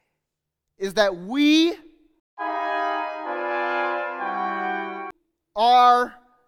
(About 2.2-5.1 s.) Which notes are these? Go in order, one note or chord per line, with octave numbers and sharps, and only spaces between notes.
D#4 G4 G#4 F5 G#5 B5
C4 F4 B4 D5 G#5 A5
G3 E4 F#4 F#5 G5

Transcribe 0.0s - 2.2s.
is that we